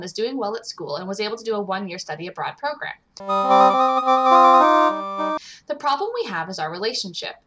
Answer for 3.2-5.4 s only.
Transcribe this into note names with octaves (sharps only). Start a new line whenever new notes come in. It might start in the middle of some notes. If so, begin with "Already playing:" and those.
Already playing: G3
D#6
C4
D6
D#6
C4 D6
D#6
D6
D#6
C4
D6
D#6
D6
F4 D#6
D6
D#6
D#4 D6
G3
D#4